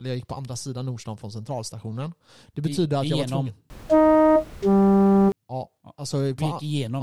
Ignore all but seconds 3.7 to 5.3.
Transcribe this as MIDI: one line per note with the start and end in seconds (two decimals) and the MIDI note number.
3.91 4.36 63
4.64 5.28 55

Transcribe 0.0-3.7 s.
Eller jag gick på andra sidan Nordstan från centralstationen. Det betyder att jag var tvungen...